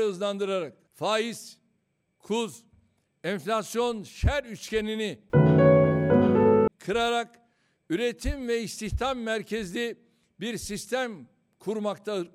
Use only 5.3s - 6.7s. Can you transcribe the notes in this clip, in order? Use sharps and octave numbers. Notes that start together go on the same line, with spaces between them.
F#2 D#3 F#3 A3 B4
C#5
C#5
G#2 F#3 B3 B4
A4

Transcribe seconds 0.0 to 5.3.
hızlandırarak faiz, kuz, enflasyon şer üçgenini